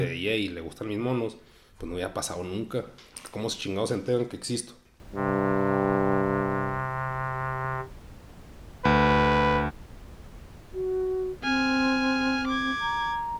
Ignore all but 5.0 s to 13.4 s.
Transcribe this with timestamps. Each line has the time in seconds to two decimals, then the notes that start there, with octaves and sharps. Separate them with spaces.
5.15 G2 C3
8.85 D2 B4
10.74 F#4
11.44 C4 G#5 F6
12.47 D6 G#6
12.81 A#5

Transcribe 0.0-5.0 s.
de EA y le gustan mis monos, pues no hubiera pasado nunca. ¿Cómo se chingados se enteran que existo?